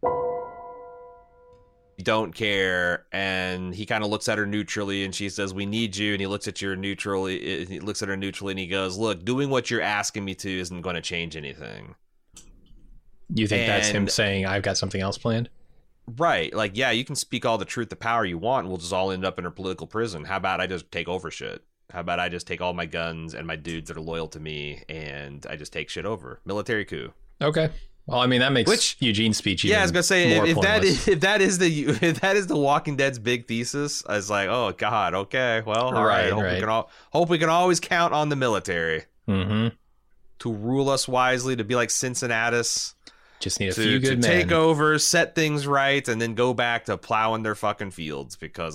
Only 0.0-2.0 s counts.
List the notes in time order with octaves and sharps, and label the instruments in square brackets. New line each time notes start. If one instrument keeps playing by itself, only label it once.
[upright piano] B4 F5 B5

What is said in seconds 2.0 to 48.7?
don't care. And he kind of looks at her neutrally and she says, We need you. And he looks at her neutrally. He looks at her neutrally and he goes, Look, doing what you're asking me to isn't going to change anything. You think that's him saying I've got something else planned? Right. Like, yeah, you can speak all the truth, the power you want. And we'll just all end up in a political prison. How about I just take over shit? How about I just take all my guns and my dudes that are loyal to me and I just take shit over? Military coup. Okay. Well, I mean that makes Which- Eugene's speech. Yeah, I was gonna say if, if that if that is the if that is the Walking Dead's big thesis, I was like, oh god, okay, well, all right, Right, hope right. we can all hope we can always count on the military Mhm. to rule us wisely, to be like Cincinnatus, just need a to, few to good men. take over, set things right, and then go back to plowing their fucking fields because